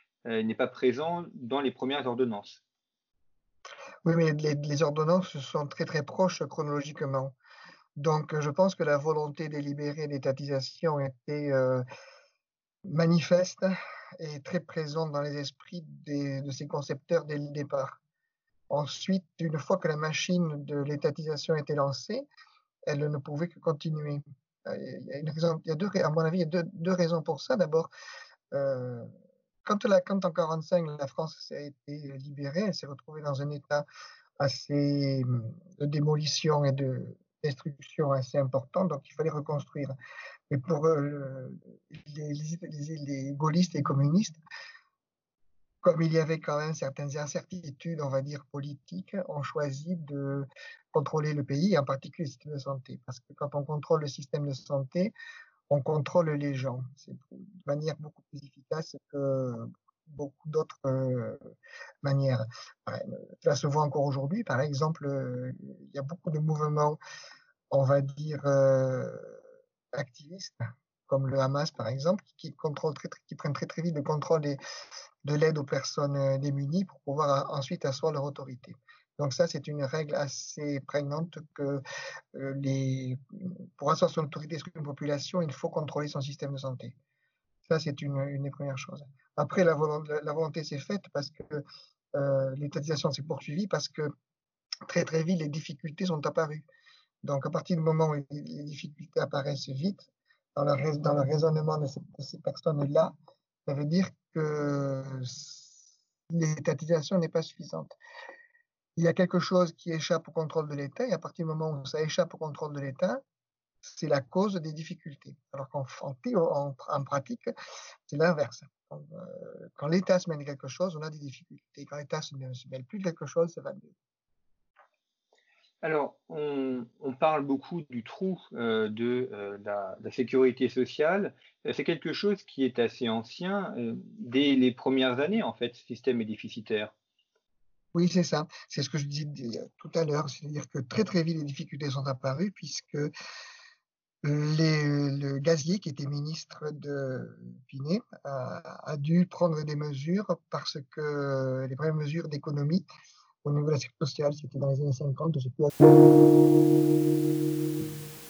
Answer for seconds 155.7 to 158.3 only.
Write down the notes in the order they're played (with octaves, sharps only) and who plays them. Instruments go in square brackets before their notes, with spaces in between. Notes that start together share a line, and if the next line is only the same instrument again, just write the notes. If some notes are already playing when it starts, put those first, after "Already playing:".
[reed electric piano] D3 D#4 F4 A#4